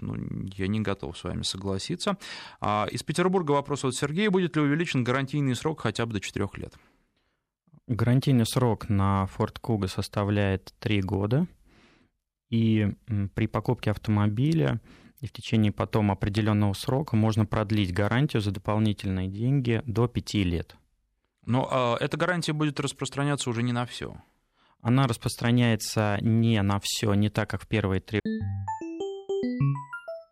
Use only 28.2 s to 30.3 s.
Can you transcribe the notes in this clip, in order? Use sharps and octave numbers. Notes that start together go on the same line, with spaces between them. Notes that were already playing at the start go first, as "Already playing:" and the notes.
A3
G2
A5
E4
G4
G4
B3
C#3
B5
F6
E5